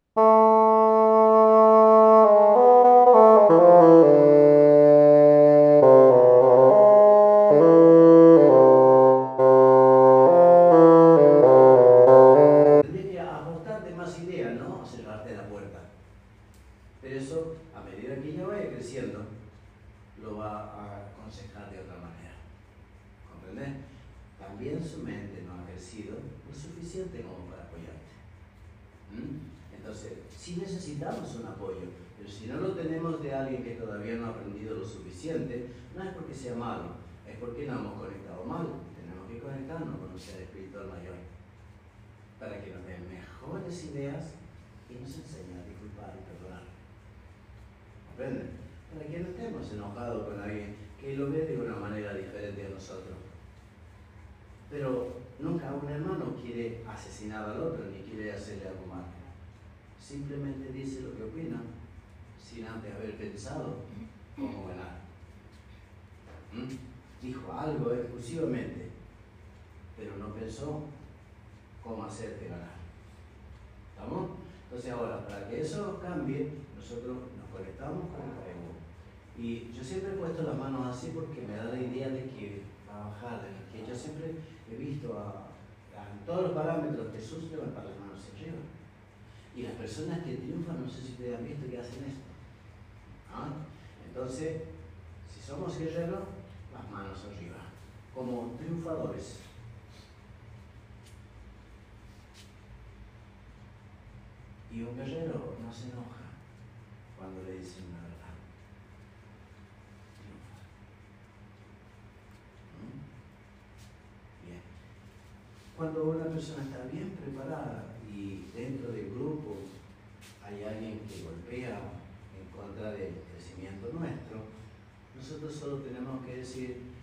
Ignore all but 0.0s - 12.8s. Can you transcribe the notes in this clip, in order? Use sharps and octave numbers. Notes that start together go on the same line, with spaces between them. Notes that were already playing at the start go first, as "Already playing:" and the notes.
A3
G#3
B3
B3
B3
A3
G#3
E3
F3
E3
D3
C3
B2
C3
B2
C3
G#3
D3
E3
D3
C3
C3
F3
E3
D3
B2
C3
B2
C3
D3
D3